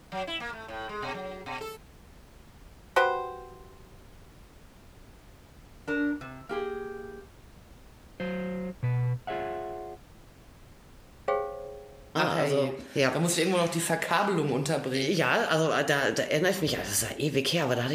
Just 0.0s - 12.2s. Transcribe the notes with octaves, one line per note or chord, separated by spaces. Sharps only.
F#3
E4
A#3
A3
A2
G#3
B2
F#3
B2
A4
F#4 G4 B4 C5
D4 A#4
C3
A#3 G4 G#4
F#3 C5
B2 B4
F4 G#4 C#5 E5 F#5
G4 G#4 C5 C#5 F5 G5